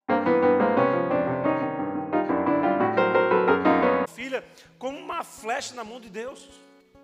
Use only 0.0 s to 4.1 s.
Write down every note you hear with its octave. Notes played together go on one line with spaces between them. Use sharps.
G2 A#3 C4
E3 B3
G2 B3
G#3 A#3 C4
C3 B3 C#4
F3
F2 C4 D4
C3
D#3 C#4 D#4
D#3
G2
D#3
G3 D#4 F4
F#2 D4 E4
D3 D4 E4
G3 F4 G4
A2 E4 F#4
F#3 A#4 C5
F#3 A#4 C5
F#3 A4 B4
F#2 G#4 A#4
F#2 D#4 F4
B3 C#4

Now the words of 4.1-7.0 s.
filha, como uma flecha na mão de Deus,